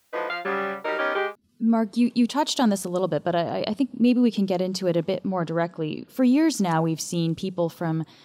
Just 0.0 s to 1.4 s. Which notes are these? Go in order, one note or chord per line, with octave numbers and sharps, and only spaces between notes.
A2 F3 F#3 D#4 B4
F3 F5
C#3 F#3 G3
F#3 G3 D#4 A#4
B3 C#4 D#4 G4 A#4 C#5
G#3 G4